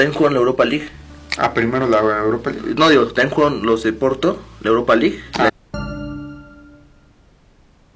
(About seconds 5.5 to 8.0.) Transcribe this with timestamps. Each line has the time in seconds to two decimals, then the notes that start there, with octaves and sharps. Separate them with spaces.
5.74 G#1 C#2 D4 F6